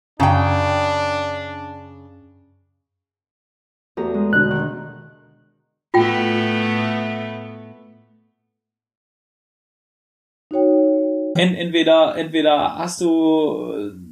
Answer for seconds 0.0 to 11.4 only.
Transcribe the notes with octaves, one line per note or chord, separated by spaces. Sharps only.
F#2 C#3 D4 G5 A#5
E2 A3 F#4 G4 A#5
G#3
B2 D3 F#6
D#3
A2 A3 B3 F4 G5
D#4 F#4 C#5 G5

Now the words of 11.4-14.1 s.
En, entweder, entweder hast du